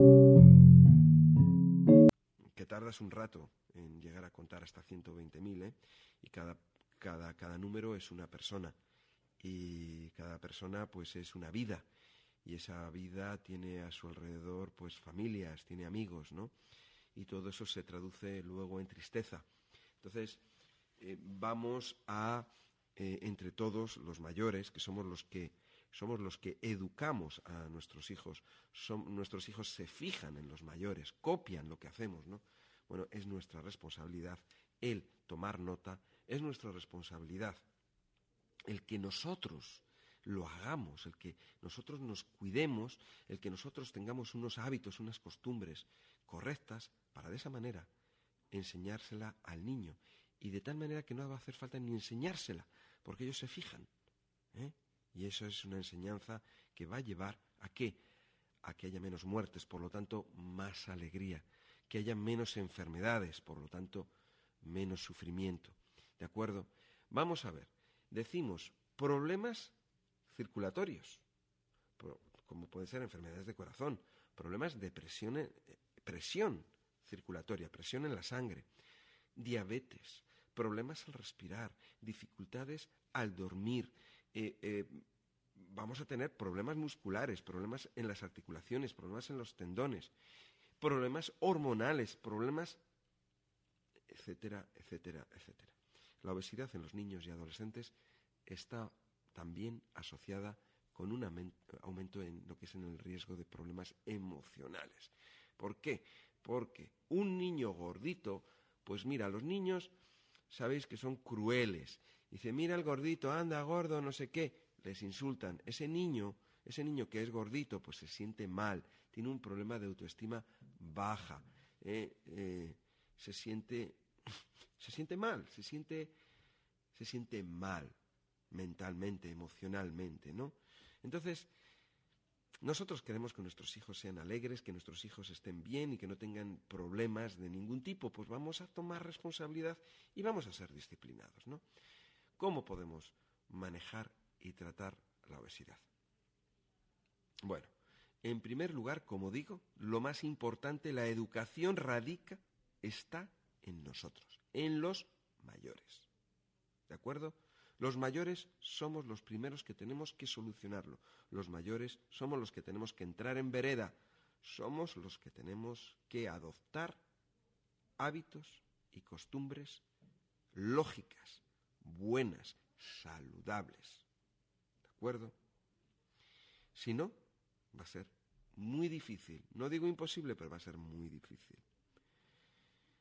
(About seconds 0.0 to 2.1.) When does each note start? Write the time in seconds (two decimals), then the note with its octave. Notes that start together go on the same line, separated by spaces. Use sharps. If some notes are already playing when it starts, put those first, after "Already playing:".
Already playing: C3 G3 C#4 G4 C#5
0.36 F2 C3 F3
0.86 G2 D#3 A#3
1.37 C#3 F3 C4
1.86 D#3 A#3 D#4 G#4 C#5